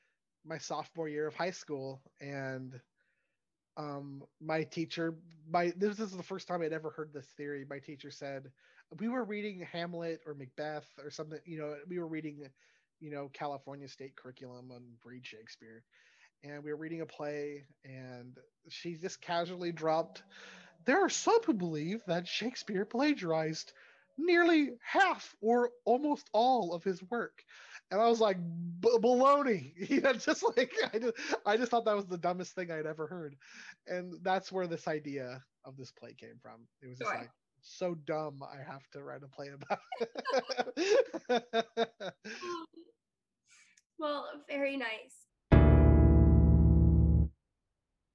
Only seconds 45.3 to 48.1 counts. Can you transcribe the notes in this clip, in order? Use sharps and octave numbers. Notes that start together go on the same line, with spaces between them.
A1 D2 A#2 E3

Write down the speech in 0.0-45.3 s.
my sophomore year of high school, and um, my teacher, my this is the first time I'd ever heard this theory. My teacher said we were reading Hamlet or Macbeth or something. You know, we were reading, you know, California State curriculum on read Shakespeare, and we were reading a play, and she just casually dropped. There are some who believe that Shakespeare plagiarized nearly half or almost all of his work. And I was like, baloney. You know, just like I just, I just thought that was the dumbest thing I'd ever heard. And that's where this idea of this play came from. It was just sure. like so dumb I have to write a play about it. well, very nice.